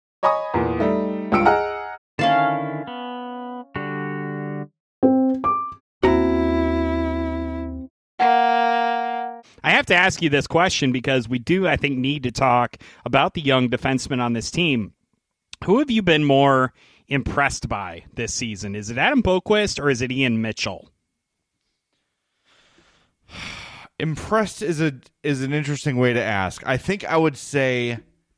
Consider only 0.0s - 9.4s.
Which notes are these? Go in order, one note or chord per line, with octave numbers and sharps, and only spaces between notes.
C#5 D#5 G#5 B5 C#6 D#6
E2 A#2
G3 A3 D#4
C#2 G2 F4 E6 C#7 D7
G#4 D#5 F#5 A#5 F6
D3 D#3 C#4 E4 F5 A5
B3
D3 G3 F#4
C4
D6
D#2 C4 C#4 E4 F#4 A#5
A#3 F#5